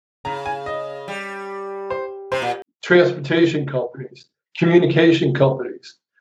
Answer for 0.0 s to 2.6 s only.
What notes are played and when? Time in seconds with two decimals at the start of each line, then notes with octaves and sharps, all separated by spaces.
0.25 C#3 A#5
0.46 G#5
0.66 D#5
1.08 G3
1.90 C5
2.32 C3 C5
2.42 A#2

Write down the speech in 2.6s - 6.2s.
transportation companies, communication companies.